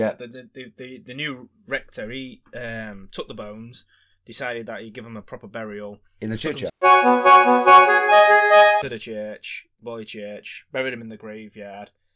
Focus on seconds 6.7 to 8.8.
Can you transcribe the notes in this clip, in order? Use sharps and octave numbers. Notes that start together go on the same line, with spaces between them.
F#4 C#5 G#5
B3
F#4 C#5 G#5
B3
F#4 C#5 G#5
G#4
D#5 G#5
G#4
D#5 G#5